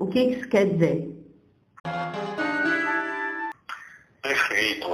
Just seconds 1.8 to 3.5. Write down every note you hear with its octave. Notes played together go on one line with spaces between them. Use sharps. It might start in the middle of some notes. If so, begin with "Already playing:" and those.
E2 F5
G3 G#4
A#2 D4 D#4 F#6
E4 G4
A5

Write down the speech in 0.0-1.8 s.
O que isso quer dizer?